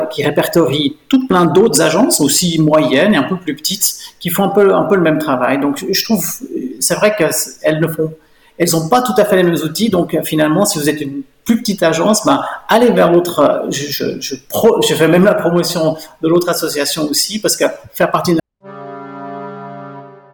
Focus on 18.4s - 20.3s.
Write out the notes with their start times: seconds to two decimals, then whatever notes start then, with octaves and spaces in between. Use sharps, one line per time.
18.63 C#3 G3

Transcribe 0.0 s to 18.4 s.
répertorie tout plein d'autres agences, aussi moyennes et un peu plus petites, qui font un peu, un peu le même travail. Donc, je trouve, c'est vrai qu'elles ne font, elles n'ont pas tout à fait les mêmes outils. Donc, finalement, si vous êtes une plus petite agence, ben, allez vers l'autre. Je, je, fais même la promotion de l'autre association aussi, parce que faire partie d'une